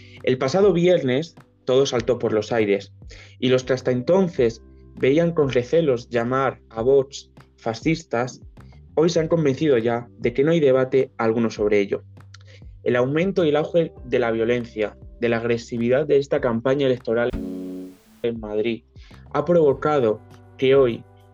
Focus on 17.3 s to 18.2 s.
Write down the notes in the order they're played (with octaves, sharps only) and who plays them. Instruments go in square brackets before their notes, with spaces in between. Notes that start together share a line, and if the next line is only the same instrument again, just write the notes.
[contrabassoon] F#2 [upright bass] A3